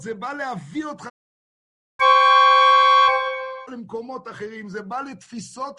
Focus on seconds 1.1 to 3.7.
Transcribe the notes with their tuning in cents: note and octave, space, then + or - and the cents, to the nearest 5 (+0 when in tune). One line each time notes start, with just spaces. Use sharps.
C5 +0 G5 +20 C#6 +15